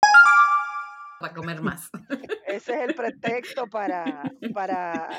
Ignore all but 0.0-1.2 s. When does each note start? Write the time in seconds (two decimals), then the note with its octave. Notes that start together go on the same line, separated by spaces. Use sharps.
0.03 G#5
0.14 F6
0.25 D6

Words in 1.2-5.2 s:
para comer más. Ese es el pretexto para, para